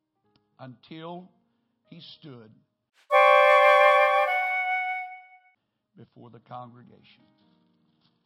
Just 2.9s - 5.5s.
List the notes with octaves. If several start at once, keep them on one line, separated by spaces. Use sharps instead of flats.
C5 D5 G5 C#6
F#5